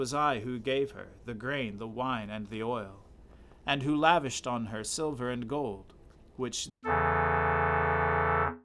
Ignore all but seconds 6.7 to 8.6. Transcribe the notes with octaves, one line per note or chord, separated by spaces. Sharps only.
E2 C#3 E3 A4